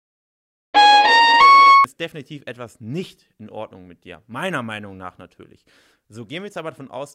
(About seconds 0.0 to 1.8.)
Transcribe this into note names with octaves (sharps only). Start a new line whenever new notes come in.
G#5
A#5
C#6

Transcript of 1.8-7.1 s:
ist definitiv etwas nicht in Ordnung mit dir. Meiner Meinung nach natürlich. So gehen wir jetzt aber davon aus,